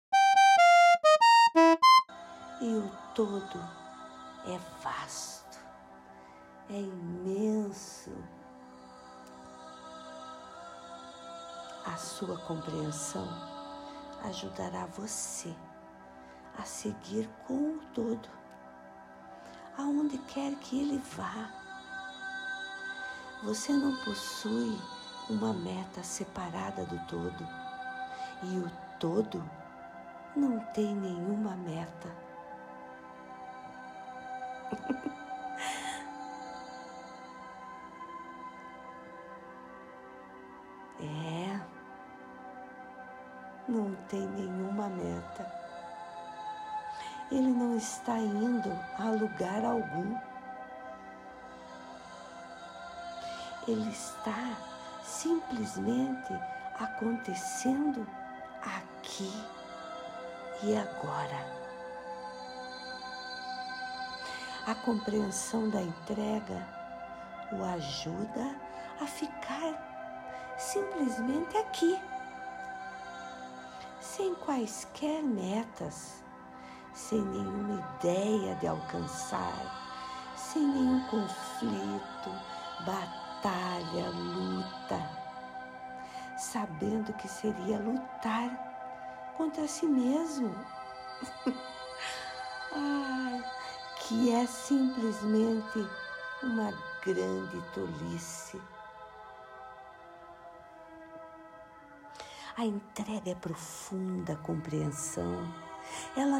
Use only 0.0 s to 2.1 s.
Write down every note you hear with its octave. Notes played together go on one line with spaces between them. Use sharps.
G5
G5
F5
D#5
A#5
E4
C6